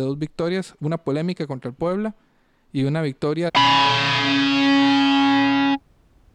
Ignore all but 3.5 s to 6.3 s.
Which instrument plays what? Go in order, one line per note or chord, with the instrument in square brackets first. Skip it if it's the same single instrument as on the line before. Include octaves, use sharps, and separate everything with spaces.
[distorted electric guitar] C#4 B5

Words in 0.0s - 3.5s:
dos victorias, una polémica contra el Puebla y una victoria,